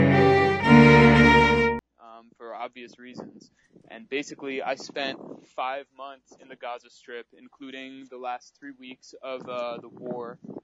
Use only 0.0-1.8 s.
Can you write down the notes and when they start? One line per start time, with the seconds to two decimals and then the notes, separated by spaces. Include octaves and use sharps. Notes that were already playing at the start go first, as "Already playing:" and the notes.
Already playing: F#2 C#3 E3 G3
0.12 G4
0.64 D2 D3 A#3 A#4
1.15 A#4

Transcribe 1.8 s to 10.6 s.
Um, for obvious reasons. And basically, I spent five months in the Gaza Strip, including the last three weeks of uh, the war,